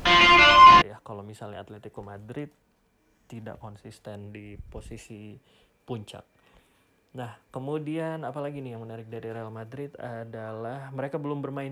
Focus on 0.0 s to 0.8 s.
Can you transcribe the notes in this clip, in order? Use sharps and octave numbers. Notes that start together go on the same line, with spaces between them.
F3
F4
D4
C6
D2 F4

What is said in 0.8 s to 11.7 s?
ya kalau misalnya Atletico Madrid tidak konsisten di posisi puncak. Nah, kemudian apalagi nih yang menarik dari Real Madrid adalah mereka belum bermain